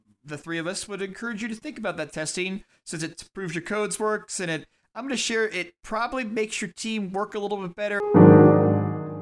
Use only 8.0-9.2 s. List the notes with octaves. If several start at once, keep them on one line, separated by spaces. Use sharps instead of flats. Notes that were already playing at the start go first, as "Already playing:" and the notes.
Already playing: G#4
G#2 D#3 F#3 D4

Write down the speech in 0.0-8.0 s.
the three of us would encourage you to think about that testing since it proves your codes works and it. I'm going to share it probably makes your team work a little bit better.